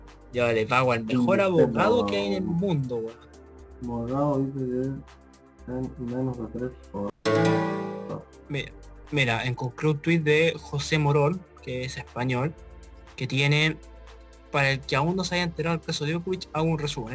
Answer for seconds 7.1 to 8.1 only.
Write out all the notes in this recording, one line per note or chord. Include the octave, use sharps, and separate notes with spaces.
A2
E3
G3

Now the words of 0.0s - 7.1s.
Yo le pago al mejor abogado que hay en el mundo, weón. morado dice que en menos de.